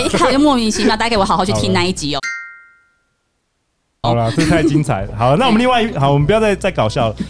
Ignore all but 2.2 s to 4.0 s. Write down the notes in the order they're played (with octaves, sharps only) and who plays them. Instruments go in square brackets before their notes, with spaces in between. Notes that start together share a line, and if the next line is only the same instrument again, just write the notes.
[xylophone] F6 G6 A#6 C7